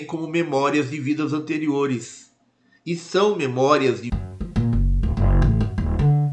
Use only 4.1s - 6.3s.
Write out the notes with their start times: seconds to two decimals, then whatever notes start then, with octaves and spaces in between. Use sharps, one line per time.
4.12 F#2
4.40 F3
4.56 A#2
4.73 F#1
5.03 D1
5.17 F#1
5.42 A1
5.61 F#2
5.78 D#1
5.99 D3